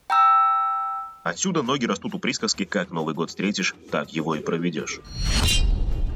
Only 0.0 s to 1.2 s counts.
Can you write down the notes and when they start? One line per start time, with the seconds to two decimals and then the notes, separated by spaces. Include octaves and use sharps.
0.10 G5 A#5 E6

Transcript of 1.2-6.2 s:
Отсюда ноги растут у присказки «как Новый год встретишь, так его и проведешь».